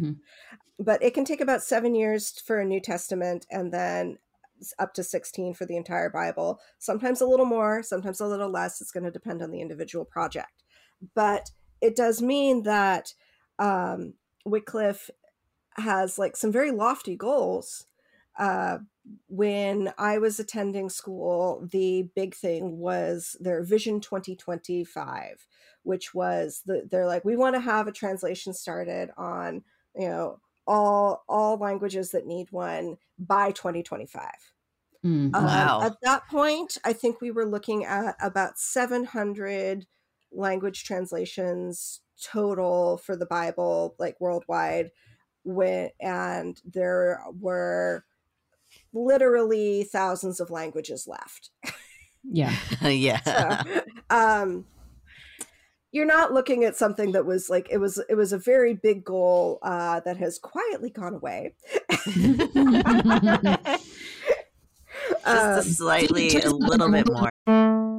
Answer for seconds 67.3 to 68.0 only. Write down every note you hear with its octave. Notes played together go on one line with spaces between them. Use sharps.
A3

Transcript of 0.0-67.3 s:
Mhm. but it can take about seven years for a New Testament and then up to 16 for the entire Bible. Sometimes a little more, sometimes a little less. It's going to depend on the individual project. But it does mean that um, Wycliffe has like some very lofty goals. Uh, when I was attending school, the big thing was their Vision 2025, which was the, they're like, we want to have a translation started on, you know, all all languages that need one by 2025. Mm. Um, Wow. at that point, I think we were looking at about 700 language translations total for the Bible, like worldwide. When, and there were literally thousands of languages left. Yeah. yeah. So, um, you're not looking at something that was like it was it was a very big goal uh, that has quietly gone away. Just Um, a slightly, a little bit more more.